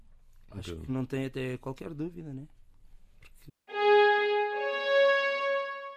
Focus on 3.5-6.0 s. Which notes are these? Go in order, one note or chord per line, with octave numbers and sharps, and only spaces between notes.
G#4
C#5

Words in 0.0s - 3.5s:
Acho que não tem até qualquer dúvida, né?